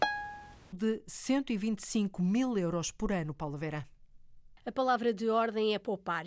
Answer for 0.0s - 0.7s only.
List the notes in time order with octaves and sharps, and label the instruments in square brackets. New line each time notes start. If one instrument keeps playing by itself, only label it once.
[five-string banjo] G#5